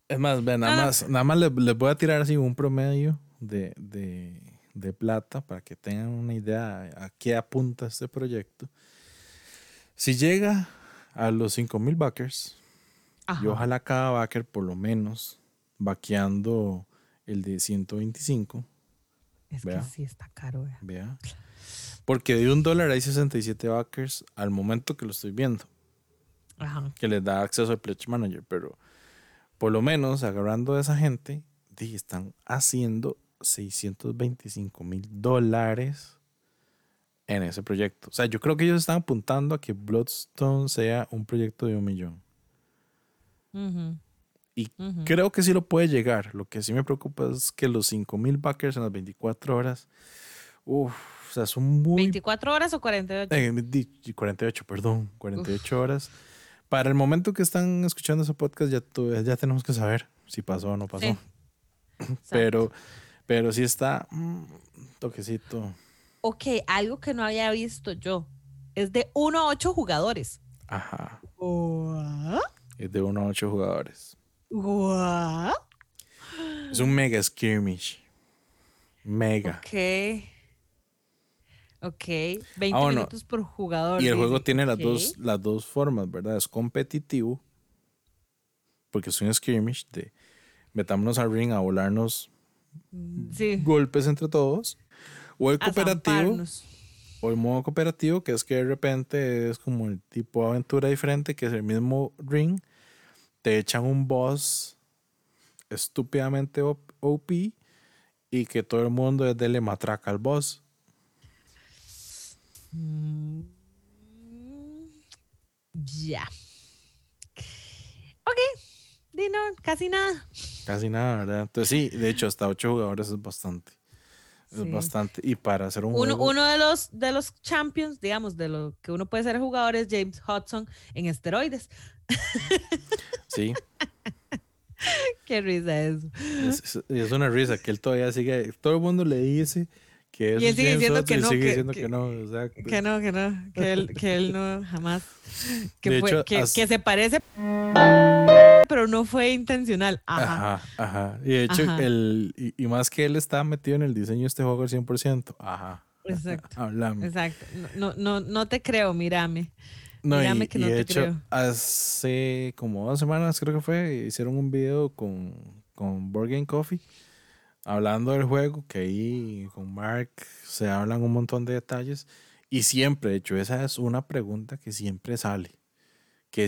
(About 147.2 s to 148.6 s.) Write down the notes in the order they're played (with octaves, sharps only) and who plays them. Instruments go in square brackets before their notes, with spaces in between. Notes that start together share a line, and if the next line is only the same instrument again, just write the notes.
[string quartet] G#3
[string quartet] E3 [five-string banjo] D4
[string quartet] C5 [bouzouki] D#5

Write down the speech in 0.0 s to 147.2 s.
Es más, nada ah. más, nada más les, voy a tirar así un promedio de, de, plata para que tengan una idea a qué apunta este proyecto. Si llega a los 5000 backers, y ojalá cada backer por lo menos vaqueando el de 125. Es que sí está caro. Vea. Porque de un dólar hay 67 backers al momento que lo estoy viendo. Que les da acceso al Pledge Manager. Pero por lo menos agarrando a esa gente, están haciendo 625 mil dólares en ese proyecto. O sea, yo creo que ellos están apuntando a que Bloodstone sea un proyecto de un millón. Y creo que sí lo puede llegar. Lo que sí me preocupa es que los 5 mil backers en las 24 horas, uff, sea, son muy... ¿24 horas o 48? 48, eh, perdón, 48 horas. Para el momento que están escuchando ese podcast ya, ya tenemos que saber si pasó o no pasó. Pero, pero sí está mm, toquecito. Ok, algo que no había visto yo. Es de 1 a 8 jugadores. Ajá. Es de 1 a 8 jugadores. Es un mega skirmish. Mega. Ok. Ok. 20 ah, minutos por jugador. Y el juego tiene las, dos, las dos formas, ¿verdad? Es competitivo. Porque es un skirmish de metámonos al ring a volarnos golpes entre todos. O el cooperativo. O el modo cooperativo, que es que de repente es como el tipo de aventura diferente, que es el mismo ring. Te echan un boss estúpidamente OP y que todo el mundo es de matraca al boss. Mm, ya. Ok. Dino, casi nada. Casi nada, ¿verdad? Entonces sí, de hecho, hasta ocho jugadores es bastante. Es bastante. Y para hacer un uno, Uno de los, de los champions, digamos, de lo que uno puede ser jugador es James Hudson en esteroides. Sí. Qué risa eso. Es, es, una risa que él todavía sigue. Todo el mundo le dice que y él sigue diciendo que no. Sigue que, diciendo que, no. Que no, que no. Que él, que él no, jamás. Que, fue, que, que, se parece,